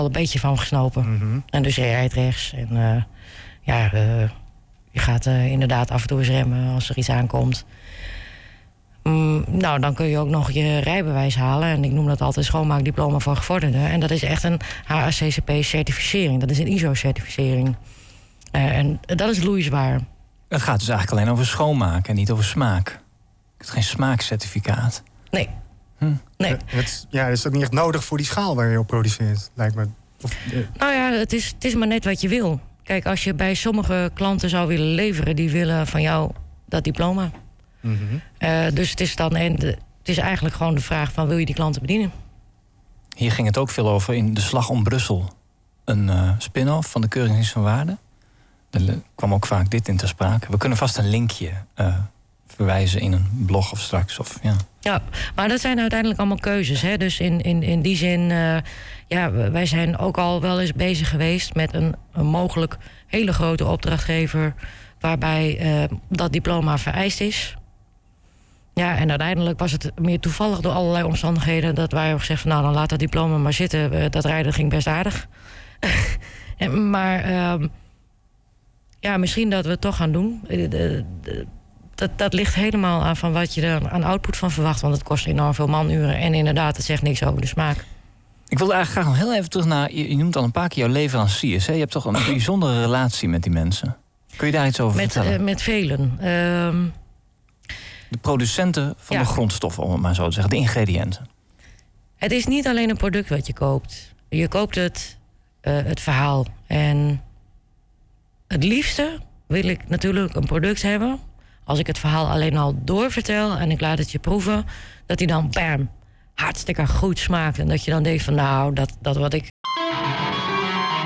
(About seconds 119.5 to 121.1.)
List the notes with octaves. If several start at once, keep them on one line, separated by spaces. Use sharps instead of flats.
C6
E4
C2
C#3
G2
F#3
G4
F#3
C6
D#3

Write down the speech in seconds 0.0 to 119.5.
een beetje van gesnopen. Mm -hmm. En dus je rijdt rechts. En ja, je gaat inderdaad af en toe eens remmen als er iets aankomt. Mm, nou, dan kun je ook nog je rijbewijs halen. En ik noem dat altijd schoonmaakdiploma voor gevorderden. En dat is echt een HACCP-certificering. Dat is een ISO-certificering. En dat is loeizwaar. Het gaat dus eigenlijk alleen over schoonmaken en niet over smaak. Het is geen smaakcertificaat. Nee. Hm. nee. Het, ja, is ook niet echt nodig voor die schaal waar je op produceert, lijkt me. Of, uh... Nou ja, het is, het is maar net wat je wil. Kijk, als je bij sommige klanten zou willen leveren, die willen van jou dat diploma. Mm -hmm. uh, dus het is dan en het is eigenlijk gewoon de vraag van wil je die klanten bedienen? Hier ging het ook veel over in De Slag om Brussel. Een uh, spin-off van de Keuringsdienst van Waarde. Er kwam ook vaak dit in ter sprake. We kunnen vast een linkje uh, verwijzen in een blog of straks. Of, ja. ja, maar dat zijn uiteindelijk allemaal keuzes. Hè? Dus in, in, in die zin, uh, ja, wij zijn ook al wel eens bezig geweest met een, een mogelijk hele grote opdrachtgever. waarbij dat diploma vereist is. Ja, en uiteindelijk was het meer toevallig door allerlei omstandigheden dat wij hebben gezegd van nou dan laat dat diploma maar zitten. Dat rijden ging best aardig. maar uh, ja, misschien dat we het toch gaan doen. Dat, dat ligt helemaal aan van wat je er aan output van verwacht. Want het kost enorm veel manuren. En inderdaad, het zegt niks over de smaak. Ik wilde eigenlijk graag nog heel even terug naar. Je noemt al een paar keer jouw leveranciers. Hè? Je hebt toch een bijzondere relatie met die mensen. Kun je daar iets over met, vertellen? Uh, met velen. Uh, de producenten van ja. de grondstoffen, om het maar zo te zeggen, de ingrediënten. Het is niet alleen een product wat je koopt. Je koopt het, uh, het verhaal. En het liefste wil ik natuurlijk een product hebben. Als ik het verhaal alleen al doorvertel en ik laat het je proeven, dat hij dan bam, hartstikke goed smaakt. En dat je dan denkt van nou, dat, dat wat ik